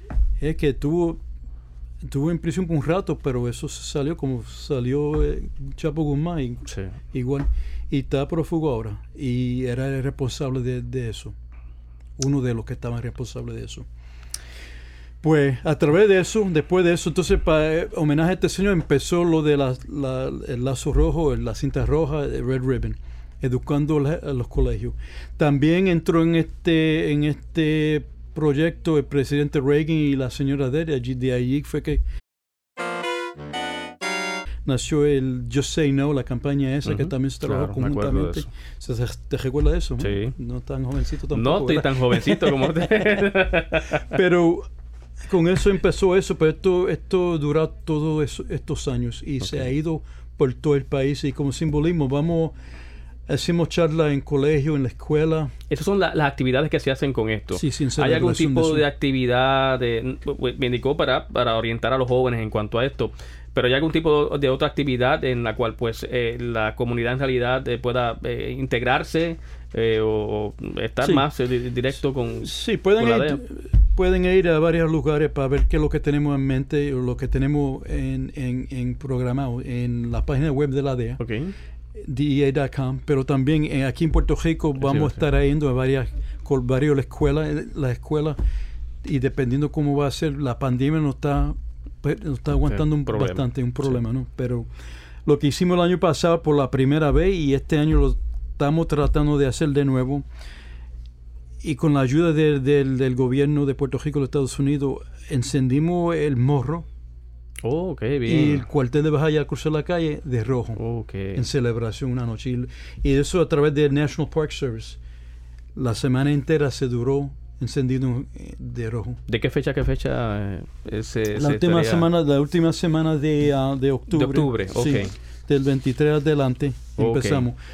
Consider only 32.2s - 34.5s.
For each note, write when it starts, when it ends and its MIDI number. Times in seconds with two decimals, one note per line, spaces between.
32.77 32.98 53
32.77 32.98 58
32.77 32.98 59
32.77 32.98 72
32.77 32.98 74
33.02 33.28 65
33.02 33.28 71
33.36 33.51 38
33.53 33.88 41
33.53 33.88 59
33.53 33.88 62
33.53 33.88 75
33.53 33.88 78
34.02 34.41 54
34.02 34.41 55
34.02 34.41 63
34.02 34.41 73
34.02 34.41 77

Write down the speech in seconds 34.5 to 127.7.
nació el Just Say No, la campaña esa que también se trabajó conjuntamente. ¿Te recuerdas de eso? Sí. No tan jovencito tampoco. No estoy tan jovencito como usted. pero con eso empezó eso, pero esto, esto duró todos estos años y se ha ido por todo el país y como simbolismo vamos Hacemos charlas en colegio, en la escuela. Esas son las actividades que se hacen con esto. Sí, sin ¿Hay algún tipo de, actividad, de, me indicó, para, para orientar a los jóvenes en cuanto a esto? pero hay algún tipo de otra actividad en la cual pues eh, la comunidad en realidad eh, pueda eh, integrarse o, estar más directo con sí pueden ir, pueden ir a varios lugares para ver qué es lo que tenemos en mente o lo que tenemos en, en, en programado en la página web de la DEA okay. DEA.com, pero también aquí en Puerto Rico vamos a estar yendo a varias, con varias escuelas, la escuela y dependiendo cómo va a ser, la pandemia nos está, pues, nos está aguantando un, problema. bastante, un problema, ¿no? Pero lo que hicimos el año pasado por la primera vez y este año lo estamos tratando de hacer de nuevo y con la ayuda de- del- del gobierno de Puerto Rico, los Estados Unidos, encendimos el morro Oh, y el cuartel de Bajaya al cruzar la calle de rojo en celebración una noche. Y, eso a través del National Park Service. La semana entera se duró encendido eh, de rojo. ¿De qué fecha qué fecha eh, se, La se última, estaría- semana, la última semana de, ah, de octubre. De octubre, ok. Sí, del 23 adelante empezamos.